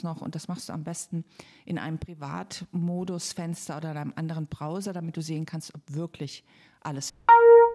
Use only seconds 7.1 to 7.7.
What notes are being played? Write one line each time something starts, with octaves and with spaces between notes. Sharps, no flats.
A#4